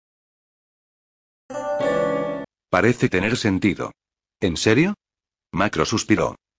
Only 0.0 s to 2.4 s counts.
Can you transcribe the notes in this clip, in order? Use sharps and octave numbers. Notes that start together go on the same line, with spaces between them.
C4 D4
C#2 E3 C#4 D4 D5